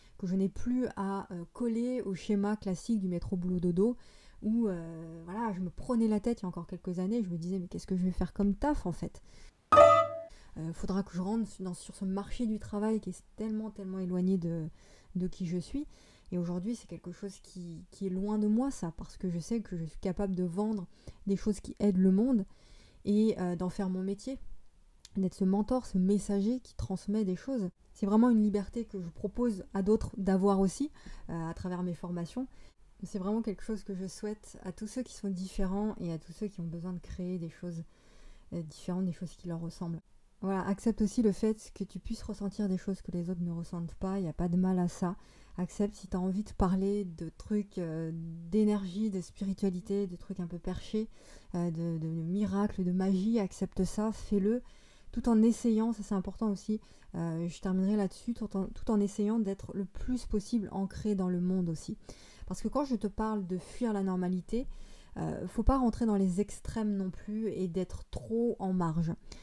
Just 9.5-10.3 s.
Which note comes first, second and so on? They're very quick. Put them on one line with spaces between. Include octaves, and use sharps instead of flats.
D#6 D5 E5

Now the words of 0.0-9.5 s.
que je n'ai plus à euh, coller au schéma classique du métro boulot dodo, où euh, voilà, je me prenais la tête il y a encore quelques années, je me disais mais qu'est-ce que je vais faire comme taf en fait?